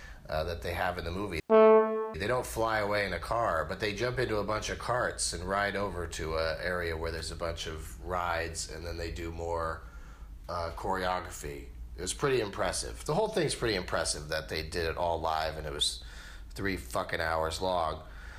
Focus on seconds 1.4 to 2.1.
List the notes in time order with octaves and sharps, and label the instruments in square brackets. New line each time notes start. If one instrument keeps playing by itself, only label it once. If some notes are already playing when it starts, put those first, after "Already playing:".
[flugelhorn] A3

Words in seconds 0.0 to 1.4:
Uh, that they have in the movie.